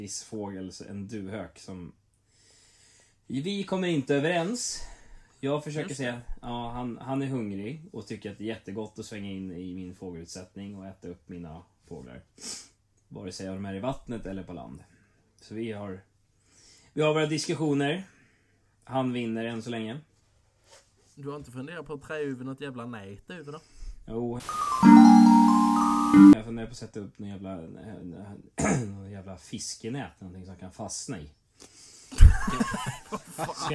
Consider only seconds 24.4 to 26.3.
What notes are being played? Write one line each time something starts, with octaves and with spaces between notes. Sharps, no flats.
D#6
D6
C6
G3 A#3 D4 A#5
G5
G#5
A#5
C6
D#6
D6
G3 D4